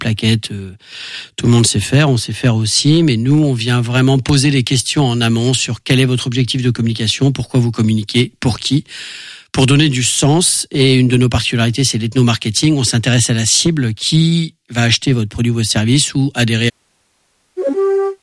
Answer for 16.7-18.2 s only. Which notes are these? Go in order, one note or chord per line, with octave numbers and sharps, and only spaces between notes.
F#4
C#5
C#4
G4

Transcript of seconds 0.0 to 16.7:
plaquette. tout le monde sait faire, on sait faire aussi, mais nous, on vient vraiment poser les questions en amont sur quel est votre objectif de communication, pourquoi vous communiquez, pour qui pour donner du sens. Et une de nos particularités, c'est l'ethno-marketing. On s'intéresse à la cible qui va acheter votre produit ou votre service ou adhérer